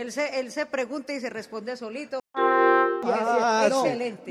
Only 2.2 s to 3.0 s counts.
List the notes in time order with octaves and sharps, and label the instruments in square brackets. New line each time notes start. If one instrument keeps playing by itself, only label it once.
[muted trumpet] C4 [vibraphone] F4 G4 A#4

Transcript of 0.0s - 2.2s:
Él se, él se pregunta y se responde solito.